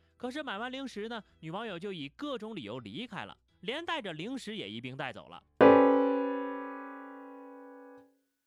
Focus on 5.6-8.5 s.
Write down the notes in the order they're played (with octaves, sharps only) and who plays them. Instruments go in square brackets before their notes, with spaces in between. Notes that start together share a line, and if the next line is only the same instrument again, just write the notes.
[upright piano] C#4 G4 A4 B4 C5 D5